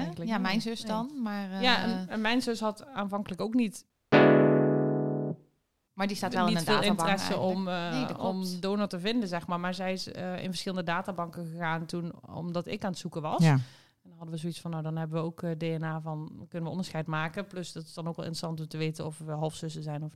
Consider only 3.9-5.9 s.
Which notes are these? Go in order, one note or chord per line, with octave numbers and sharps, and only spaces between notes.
D3 G#3 B3 D4 E4 F#4